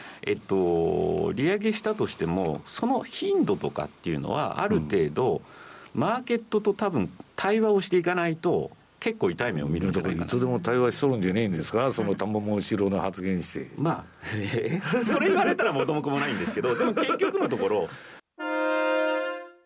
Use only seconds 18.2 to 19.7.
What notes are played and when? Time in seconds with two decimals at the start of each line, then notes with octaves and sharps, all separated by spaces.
18.40 D#4 F4 C5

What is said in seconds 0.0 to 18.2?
えっと、利上げしたとしても、その頻度とかっていうのは、ある程度、マーケットと多分対話をしていかないと、結構痛い目を見るんじゃないかいつでも対話しとるんじゃねえんですか、その玉も後ろの発言して。まあ、えー、 それ言われたら元も子もないんですけど、でも結局のところ、